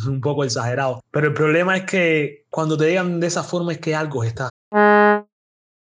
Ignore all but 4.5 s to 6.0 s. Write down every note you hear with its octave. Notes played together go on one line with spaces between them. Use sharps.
G#3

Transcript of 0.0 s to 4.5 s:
Un poco exagerado. Pero el problema es que cuando te digan de esa forma es que algo estás